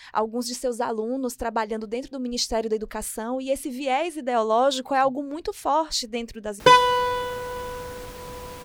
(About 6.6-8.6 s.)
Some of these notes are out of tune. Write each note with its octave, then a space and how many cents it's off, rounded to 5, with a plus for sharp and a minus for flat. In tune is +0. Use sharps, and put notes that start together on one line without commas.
B4 +5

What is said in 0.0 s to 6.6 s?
alguns de seus alunos trabalhando dentro do Ministério da Educação e esse viés ideológico é algo muito forte dentro das